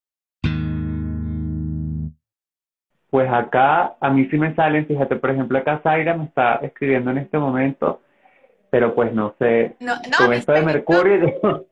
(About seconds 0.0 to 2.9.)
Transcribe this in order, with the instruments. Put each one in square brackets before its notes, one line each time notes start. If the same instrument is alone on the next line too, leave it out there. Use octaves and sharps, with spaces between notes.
[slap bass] D#2 G#2 D#3